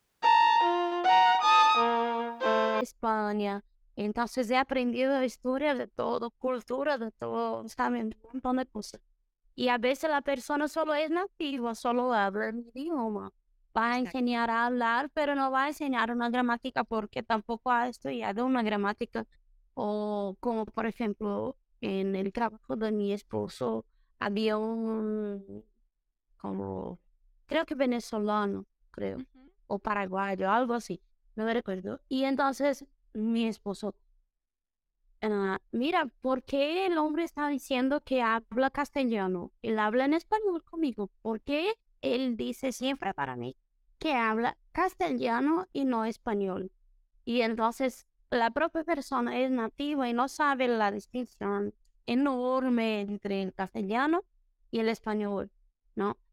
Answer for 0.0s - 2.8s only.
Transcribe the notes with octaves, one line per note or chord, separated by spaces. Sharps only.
A5 A#5
F4
F#5 A#5
A5 D#6
A#3
A3 C5